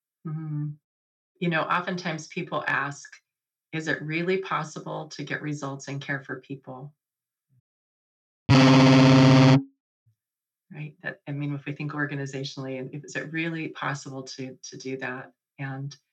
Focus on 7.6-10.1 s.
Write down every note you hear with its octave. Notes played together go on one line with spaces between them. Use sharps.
C#3 C4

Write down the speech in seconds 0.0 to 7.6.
Mm-hmm. You know, oftentimes people ask, is it really possible to get results and care for people?